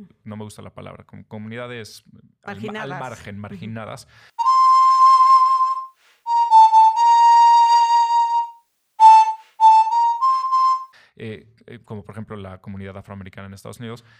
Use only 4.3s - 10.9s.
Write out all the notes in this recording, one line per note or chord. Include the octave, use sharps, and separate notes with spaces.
A#5
C6
A#5
A5
A5
A#5
A5
A5
A#5
C6
C6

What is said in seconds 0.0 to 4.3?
No me gusta la palabra, con comunidades al, margen, marginadas,